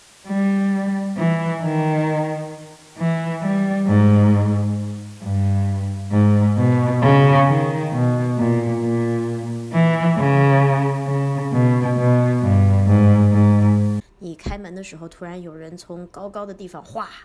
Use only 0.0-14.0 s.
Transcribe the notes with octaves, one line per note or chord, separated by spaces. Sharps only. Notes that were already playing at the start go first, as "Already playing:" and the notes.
G3
E3
D#3
E3
G3
G#2
G2
G#2
B2
C#3
D#3
B2
A#2
A#2
E3
C#3
C#3
B2
B2
G2
G#2
G#2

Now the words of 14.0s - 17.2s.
你开门的时候，突然有人从高高的地方哗